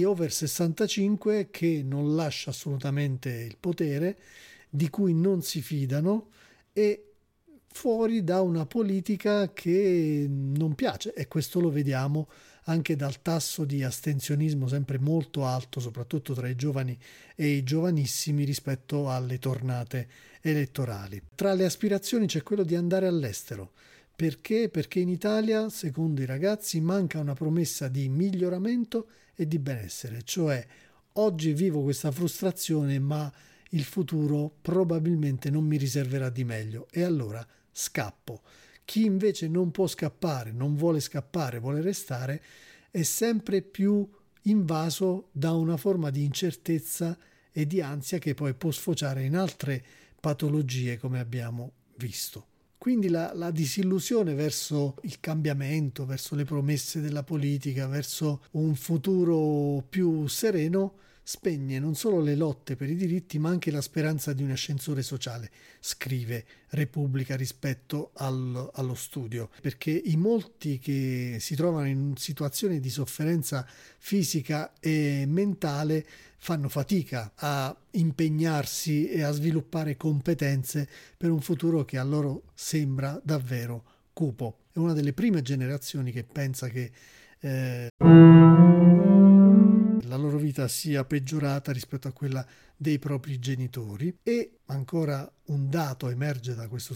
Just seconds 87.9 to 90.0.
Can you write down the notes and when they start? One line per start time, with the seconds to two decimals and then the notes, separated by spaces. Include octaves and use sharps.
88.02 E3
88.49 F3
88.96 G3
89.43 A3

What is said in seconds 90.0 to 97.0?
la loro vita sia peggiorata rispetto a quella dei propri genitori e ancora un dato emerge da questo